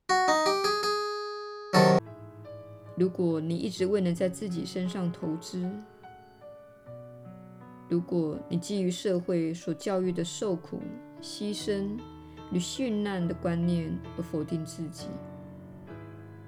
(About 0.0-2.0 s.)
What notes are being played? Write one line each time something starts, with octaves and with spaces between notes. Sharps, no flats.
F#4
D#4
G4
G#4
G#4
C3 D#3 F#3 A4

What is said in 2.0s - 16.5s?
如果你一直未能在自己身上投资，如果你基于社会所教育的受苦、牺牲与殉难的观念而否定自己，